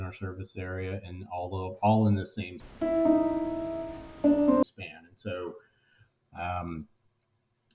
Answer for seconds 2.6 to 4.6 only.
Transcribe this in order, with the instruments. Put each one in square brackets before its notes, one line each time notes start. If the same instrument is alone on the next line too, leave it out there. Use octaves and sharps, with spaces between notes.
[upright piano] E4
D#4
D4
C4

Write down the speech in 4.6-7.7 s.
span. And so, um,